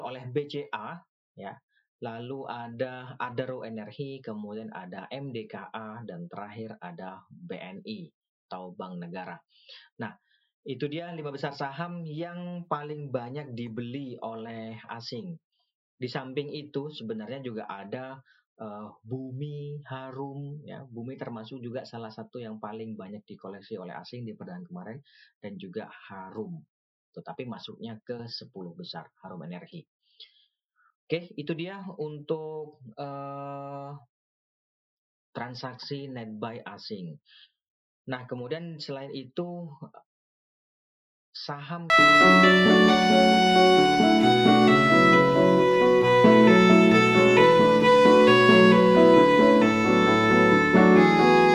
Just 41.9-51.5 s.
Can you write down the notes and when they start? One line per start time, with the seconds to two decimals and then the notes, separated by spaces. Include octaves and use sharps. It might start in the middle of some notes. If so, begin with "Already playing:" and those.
Already playing: E5
41.98 D3
42.21 F#3 C#4 F#4
42.43 F#3 D5
42.66 A3 D4 F#4
42.88 F#3 F#5
43.10 A3 C#4
43.33 F#3
43.55 C#4 F#4
43.77 D3
44.00 A3 E4
44.22 B2 F#5
44.45 A3 D4 F#4
44.67 C#3 E5
44.90 F#3 B3 E4
45.12 C#3 B4
45.34 F#3 C#4 E4
45.58 F#3
45.80 B3 F#4
46.02 B2 B4
46.24 A3 E4
46.47 F#3 A4
46.69 A3 E4
46.91 B2 A4
47.15 G#3 C#4 F#4
47.37 E3 B4
47.59 A3 D4
47.82 D3 B4
48.05 A3 D4 F#4
48.27 B2 C#5
48.49 F#3 A3
48.72 F#3 B4
48.95 B3 E4
49.16 D3
49.39 A3 C#4 E4
49.61 A2 A4
49.84 F#3 B3 D4 F#4
50.07 A2
50.29 F#3 B3
50.52 D3
50.73 F#3 A3 D4 F#4
50.96 E3 G#4
51.19 B3 F#4